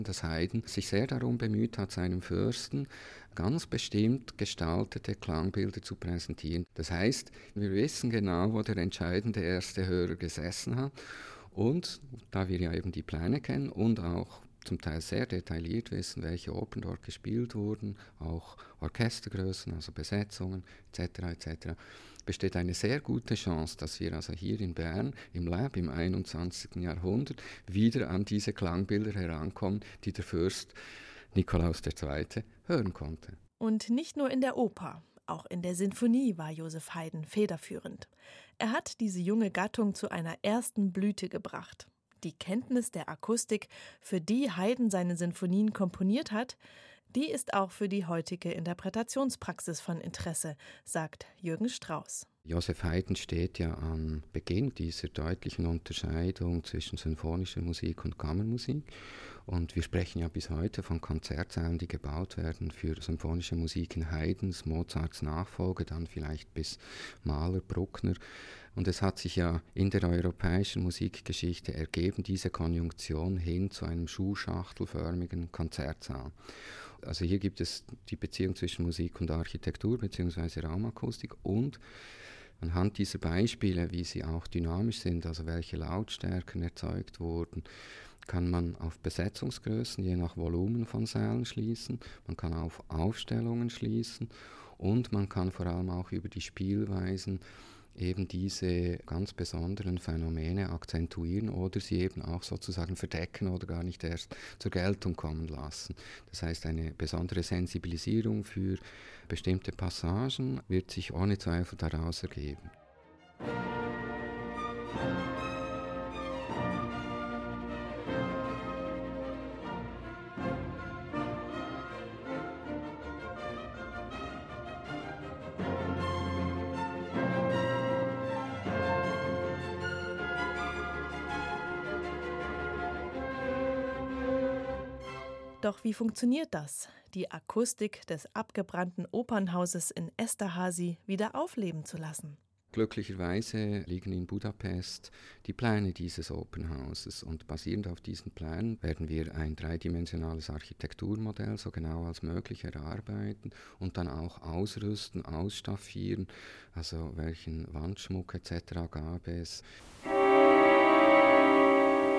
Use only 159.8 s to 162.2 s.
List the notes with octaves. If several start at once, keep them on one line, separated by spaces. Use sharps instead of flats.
C#4 D#4 E4 G4 C#5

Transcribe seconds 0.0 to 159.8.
dass Haydn sich sehr darum bemüht hat, seinem Fürsten ganz bestimmt gestaltete Klangbilder zu präsentieren. Das heißt, wir wissen genau, wo der entscheidende erste Hörer gesessen hat und da wir ja eben die Pläne kennen und auch zum Teil sehr detailliert wissen, welche Opern dort gespielt wurden, auch Orchestergrößen, also Besetzungen etc. etc. besteht eine sehr gute Chance, dass wir also hier in Bern im Lab im 21. Jahrhundert wieder an diese Klangbilder herankommen, die der Fürst Nikolaus II. hören konnte. Und nicht nur in der Oper. Auch in der Sinfonie war Josef Haydn federführend. Er hat diese junge Gattung zu einer ersten Blüte gebracht. Die Kenntnis der Akustik, für die Haydn seine Sinfonien komponiert hat, die ist auch für die heutige Interpretationspraxis von Interesse, sagt Jürgen Strauß. Josef Haydn steht ja am Beginn dieser deutlichen Unterscheidung zwischen sinfonischer Musik und Kammermusik. Und wir sprechen ja bis heute von Konzertsälen, die gebaut werden für symphonische Musik in Haydns, Mozarts Nachfolge, dann vielleicht bis Mahler, Bruckner. Und es hat sich ja in der europäischen Musikgeschichte ergeben, diese Konjunktion hin zu einem schuhschachtelförmigen Konzertsaal. Also hier gibt es die Beziehung zwischen Musik und Architektur bzw. Raumakustik und Anhand dieser Beispiele, wie sie auch dynamisch sind, also welche Lautstärken erzeugt wurden, kann man auf Besetzungsgrößen je nach Volumen von Sälen schließen, man kann auf Aufstellungen schließen und man kann vor allem auch über die Spielweisen eben diese ganz besonderen Phänomene akzentuieren oder sie eben auch sozusagen verdecken oder gar nicht erst zur Geltung kommen lassen. Das heißt, eine besondere Sensibilisierung für bestimmte Passagen wird sich ohne Zweifel daraus ergeben. Doch wie funktioniert das, die Akustik des abgebrannten Opernhauses in Esterhazy wieder aufleben zu lassen? Glücklicherweise liegen in Budapest die Pläne dieses Open Houses und basierend auf diesen Plänen werden wir ein dreidimensionales Architekturmodell so genau als möglich erarbeiten und dann auch ausrüsten, ausstaffieren, also welchen Wandschmuck etc. gab es,